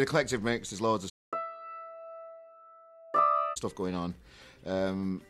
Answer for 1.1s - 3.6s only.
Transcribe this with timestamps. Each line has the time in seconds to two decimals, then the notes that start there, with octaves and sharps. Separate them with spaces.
1.33 E5
3.14 D5 E5 D#6